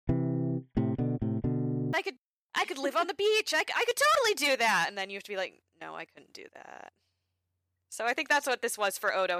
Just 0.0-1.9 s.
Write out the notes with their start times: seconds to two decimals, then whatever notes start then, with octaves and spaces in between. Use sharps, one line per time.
0.09 C3 E3
0.77 A2 C3
0.98 B2 D3
1.22 A2 C3
1.44 B2 D3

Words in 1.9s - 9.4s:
I could, I could live on the beach. I, I could totally do that." And then you have to be like, "No, I couldn't do that." So I think that's what this was for Odo.